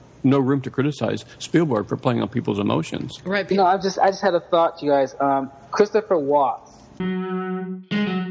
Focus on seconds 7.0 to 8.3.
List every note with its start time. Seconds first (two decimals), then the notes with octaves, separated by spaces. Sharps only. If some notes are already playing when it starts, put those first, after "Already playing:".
Already playing: F#3
7.92 G#3
8.07 F#3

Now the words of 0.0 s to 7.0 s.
no room to criticize Spielberg for playing on people's emotions. Right. No, I just I just had a thought, you guys. Um, Christopher Waltz